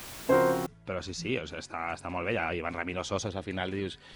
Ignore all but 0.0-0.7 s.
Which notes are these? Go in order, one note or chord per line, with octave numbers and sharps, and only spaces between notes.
C#3 F3 C4 F#4 A#4 C5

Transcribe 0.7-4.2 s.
però sí, sí, o sigui, està, està molt bé. Ja, Ivan Ramiro Sosos al final dius,